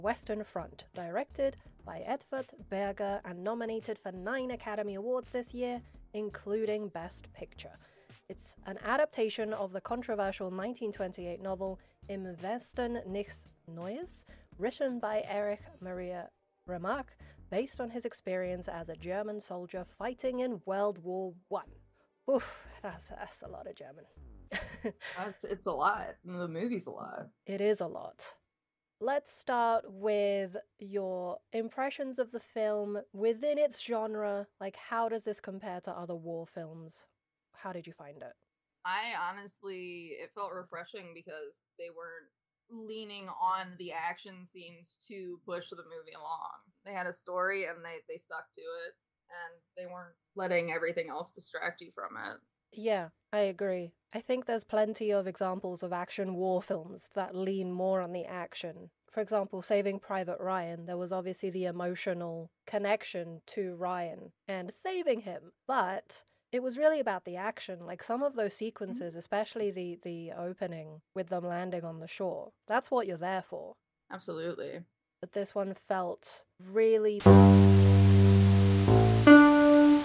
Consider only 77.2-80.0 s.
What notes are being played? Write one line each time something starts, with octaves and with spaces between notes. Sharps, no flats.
G2
A1
D4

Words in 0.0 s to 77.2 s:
Western Front, directed by Edward Berger and nominated for nine Academy Awards this year, including Best Picture. It's an adaptation of the controversial 1928 novel Im Westen nichts Neues, written by Erich Maria Remarque, based on his experience as a German soldier fighting in World War One. Oof, that's, that's a lot of German. It's a lot. The movie's a lot. It is a lot. Let's start with your impressions of the film within its genre. Like, how does this compare to other war films? How did you find it? I honestly, it felt refreshing because they weren't leaning on the action scenes to push the movie along. They had a story and they they stuck to it and they weren't letting everything else distract you from it. Yeah, I agree. I think there's plenty of examples of action war films that lean more on the action. For example, Saving Private Ryan, there was obviously the emotional connection to Ryan and saving him, but it was really about the action. Like some of those mm-hmm. sequences, especially the the opening with them landing on the shore. That's what you're there for. Absolutely. But this one felt really